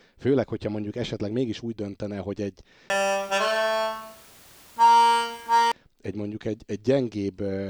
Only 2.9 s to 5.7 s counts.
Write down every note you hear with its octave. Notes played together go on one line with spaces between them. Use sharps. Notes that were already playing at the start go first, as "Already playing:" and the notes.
Already playing: G3
G3
A3
A#3
A#3